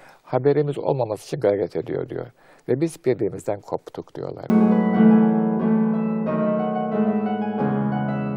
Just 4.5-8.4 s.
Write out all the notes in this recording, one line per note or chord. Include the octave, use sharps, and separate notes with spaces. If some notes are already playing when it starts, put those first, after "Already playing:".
Already playing: G#2 F#3 A3 E4 F#4
G#4
B4
F#2 E3 A3 F#5
G#5
F#2 E3 A3
E5
F#2 D#3 F#3 A3 D#5
E5
F#5
F#5
A2 G#3 E5
E5
F#5
G#5
E2 C#3 G#3 G#5
F#5
E5